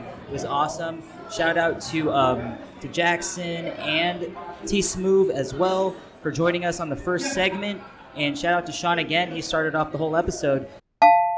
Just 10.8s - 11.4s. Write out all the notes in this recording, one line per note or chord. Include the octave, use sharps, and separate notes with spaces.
F5 A5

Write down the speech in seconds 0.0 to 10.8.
It was awesome. Shout out to um, to Jackson and T Smooth as well for joining us on the first segment. And shout out to Sean again. He started off the whole episode.